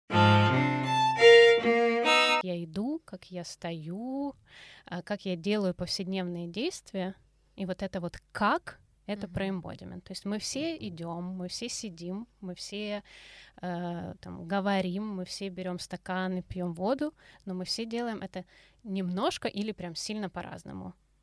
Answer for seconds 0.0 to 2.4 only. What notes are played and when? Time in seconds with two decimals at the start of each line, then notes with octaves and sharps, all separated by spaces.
0.10 G#2 F3 A4
0.51 C3 D4
0.86 A5
1.17 A#4 F5
1.60 A#3
2.04 B3 D#4 E6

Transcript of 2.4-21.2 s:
я иду, как я стою, э, как я делаю повседневные действия, и вот это вот как это mm-hmm. про embodiment. То есть мы все идем, мы все сидим, мы все э, там, говорим, мы все берем стаканы, пьем воду, но мы все делаем это немножко или прям сильно по-разному.